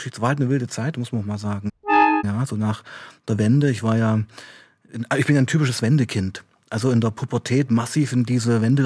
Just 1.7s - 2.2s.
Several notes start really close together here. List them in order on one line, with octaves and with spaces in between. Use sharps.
G#4 A5 D#4 G#5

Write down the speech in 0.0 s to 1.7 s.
Geschichte. Es war halt eine wilde Zeit, muss man auch mal sagen.